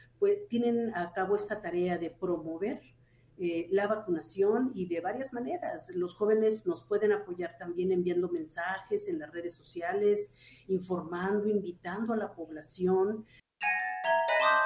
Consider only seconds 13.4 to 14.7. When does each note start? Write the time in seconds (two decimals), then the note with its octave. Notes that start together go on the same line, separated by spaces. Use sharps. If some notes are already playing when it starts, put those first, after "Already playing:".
13.61 F#5 G#5 G#6 A#6 E7 F7
13.79 A6
14.04 E5 A#5 G#6 G7
14.28 C#5 D#5 G#5 B5 F#6 B6
14.40 A5 C6 D6 D#6 G6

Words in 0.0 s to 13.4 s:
pues tienen a cabo esta tarea de promover eh, la vacunación y de varias maneras. Los jóvenes nos pueden apoyar también enviando mensajes en las redes sociales, informando, invitando a la población